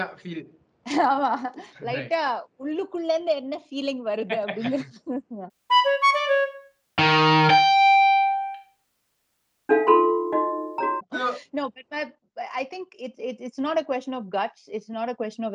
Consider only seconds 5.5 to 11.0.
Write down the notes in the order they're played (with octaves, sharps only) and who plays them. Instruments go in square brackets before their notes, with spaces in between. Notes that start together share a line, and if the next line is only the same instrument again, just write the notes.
[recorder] B5
C#5
C#6
D5
C#5
[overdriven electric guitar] D#3
G5
[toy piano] D4 D#4 A4 E5 F5
F4 A4 B5 C6
D#4 F#4 D#5
F#4 C#5 A#5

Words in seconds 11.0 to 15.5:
no but my i think it's it's it's not a question of guts it's not a question of